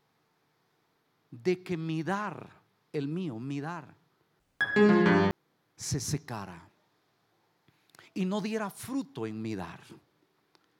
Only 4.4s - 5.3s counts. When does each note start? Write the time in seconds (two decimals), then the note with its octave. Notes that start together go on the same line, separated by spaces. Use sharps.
4.61 G#6
4.76 G#3
4.89 F3
5.06 G2